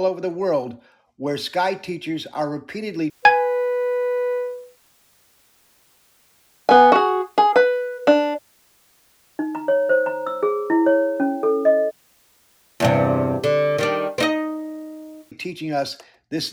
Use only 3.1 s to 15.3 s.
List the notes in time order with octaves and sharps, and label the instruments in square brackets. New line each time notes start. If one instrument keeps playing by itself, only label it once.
[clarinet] B4 [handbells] G#5 G#6
[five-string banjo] B3 G#5
F#4 G#4
G#4
B4
D4
[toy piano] D#4
A#5
C#5
C5
A#5
E6
G#4
E4
C#5
C#4
A4
D#5
[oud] E2 G2 C3
D3
D#3 G3 D4
C4 D#4 D#5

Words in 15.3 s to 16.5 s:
teaching us this